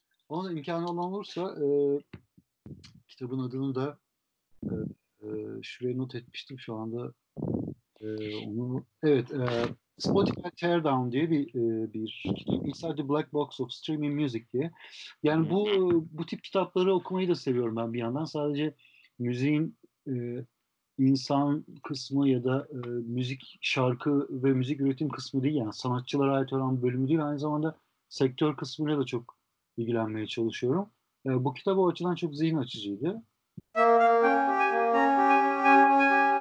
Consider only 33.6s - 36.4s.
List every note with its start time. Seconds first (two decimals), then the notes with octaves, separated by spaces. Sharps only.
33.76 A#3 E5
34.00 A#3 F5
34.23 C#4 G5
34.47 G4
34.59 G#5
34.71 A#3
34.93 C#4 A#5
35.17 G4
35.29 G#5
35.40 C#4
35.64 C#4 G#5
35.87 C#4
35.99 G#5
36.10 G4